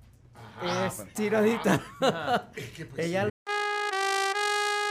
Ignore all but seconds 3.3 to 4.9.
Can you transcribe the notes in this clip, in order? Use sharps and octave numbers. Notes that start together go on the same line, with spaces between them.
G#4
G4
G#4